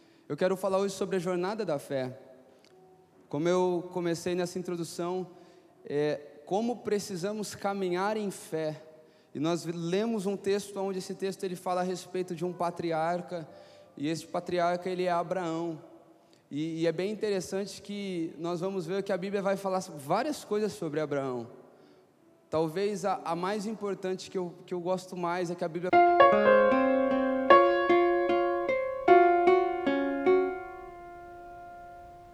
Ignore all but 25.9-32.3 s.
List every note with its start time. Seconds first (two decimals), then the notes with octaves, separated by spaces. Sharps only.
25.93 F4 F5
26.20 C#5
26.32 G#3
26.45 C5
26.71 C4
27.11 C4
27.50 F4 C#5
27.89 F4
28.29 F4
28.69 C5
29.08 F4 F#4
29.47 F#4
29.87 C#4
30.26 F#4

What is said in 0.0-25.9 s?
eu quero falar hoje sobre a jornada da fé. Como eu comecei nessa introdução, é, como precisamos caminhar em fé. E nós lemos um texto onde esse texto ele fala a respeito de um patriarca, e esse patriarca ele é Abraão. E, e, é bem interessante que nós vamos ver que a Bíblia vai falar várias coisas sobre Abraão. Talvez a, a mais importante que eu, que eu gosto mais é que a Bíblia